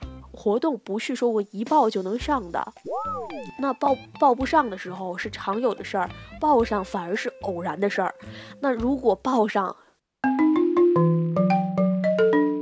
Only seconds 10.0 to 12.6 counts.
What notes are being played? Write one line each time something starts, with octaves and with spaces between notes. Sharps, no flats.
C4
D#4
F4
F4
E3
F#3
G5
F#3
D#5
A4
D4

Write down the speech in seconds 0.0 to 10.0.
活动不是说我一报就能上的，那报报不上的时候是常有的事儿，报上反而是偶然的事儿。那如果报上